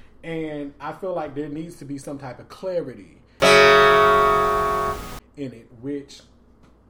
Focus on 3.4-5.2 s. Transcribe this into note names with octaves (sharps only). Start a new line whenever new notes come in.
C#3 F#3 E5